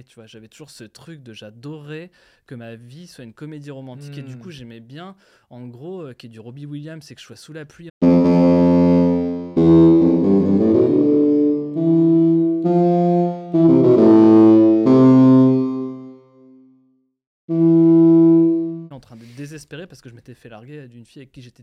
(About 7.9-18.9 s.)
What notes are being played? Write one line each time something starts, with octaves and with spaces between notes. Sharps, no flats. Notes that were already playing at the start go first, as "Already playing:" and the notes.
F2
F2
E2
F2
G2
F2
G2
A2
B2
D3
E3
F3
E3
C3
B2
A2
C3
E3